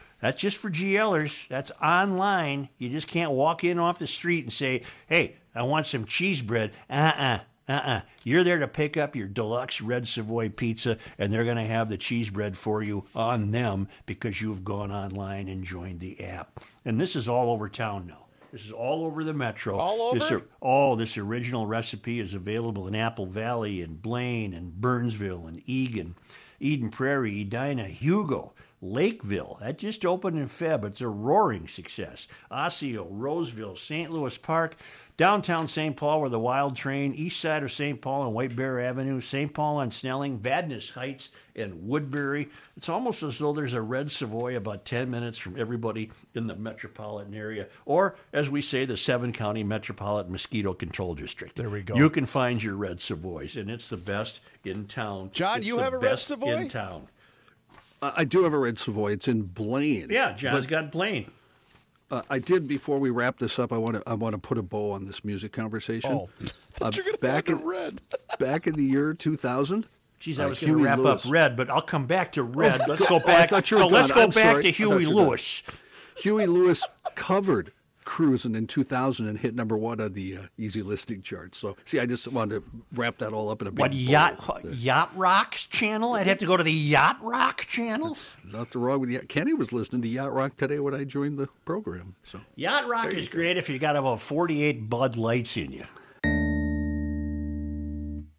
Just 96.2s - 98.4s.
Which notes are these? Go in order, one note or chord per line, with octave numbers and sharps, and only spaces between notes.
D#2 A3 D4 A#6